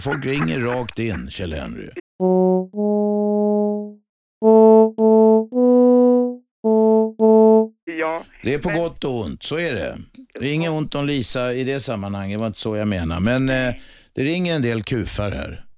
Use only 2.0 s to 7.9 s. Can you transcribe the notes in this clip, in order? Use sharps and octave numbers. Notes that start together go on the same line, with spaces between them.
F#3
G#3
A3
A3
B3
A3
A3